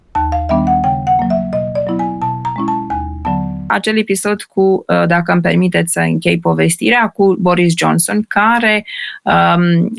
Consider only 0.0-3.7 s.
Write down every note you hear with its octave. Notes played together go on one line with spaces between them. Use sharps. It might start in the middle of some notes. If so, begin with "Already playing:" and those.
D#2 A5
F5
D#3 G3 B3 D4 E5
F#5
C#3 G5
F#5
F#3 A#3
E5
B2 D#5
D5
F#3 B3 E4
G#5
B2 A5
A#5
G#3 C#4 E4
A5
D#2 G#5
D3 F#3 B3 A5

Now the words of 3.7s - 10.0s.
acel episod cu, uh, dacă îmi permiteți să închei povestirea, cu Boris Johnson, care, um,